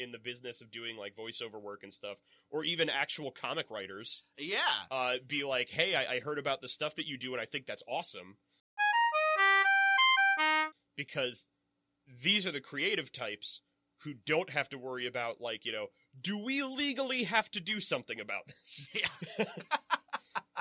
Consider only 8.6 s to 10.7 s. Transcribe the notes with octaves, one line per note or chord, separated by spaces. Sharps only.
G#5
A#5
D#5
G4
G5
C6
G5
D#4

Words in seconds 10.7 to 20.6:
because these are the creative types who don't have to worry about like you know, do we legally have to do something about this? Yeah.